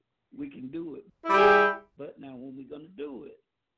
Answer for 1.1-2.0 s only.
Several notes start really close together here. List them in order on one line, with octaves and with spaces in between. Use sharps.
E4 G3 G4 G#4